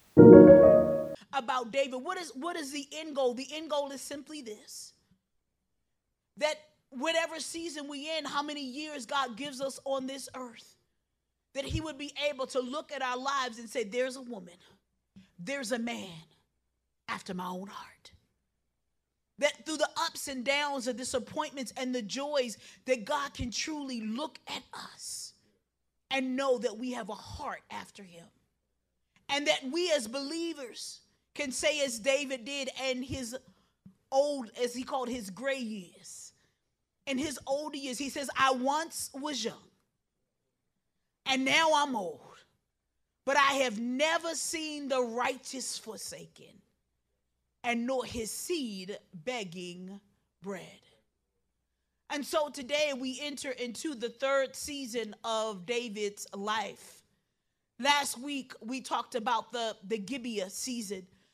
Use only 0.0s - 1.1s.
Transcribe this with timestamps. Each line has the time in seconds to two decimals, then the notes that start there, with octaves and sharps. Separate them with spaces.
0.17 D#3 F#3 A#3 A#4
0.33 C#5
0.47 C#5
0.63 D#5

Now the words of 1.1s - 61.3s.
about David? What is what is the end goal? The end goal is simply this. That whatever season we in, how many years God gives us on this earth, that he would be able to look at our lives and say there's a woman, there's a man after my own heart. That through the ups and downs, the disappointments and the joys, that God can truly look at us and know that we have a heart after him. And that we as believers can say, as David did, and his old, as he called his gray years, in his old years, he says, I once was young, and now I'm old, but I have never seen the righteous forsaken, and nor his seed begging bread. And so today we enter into the third season of David's life. Last week we talked about the, the Gibeah season.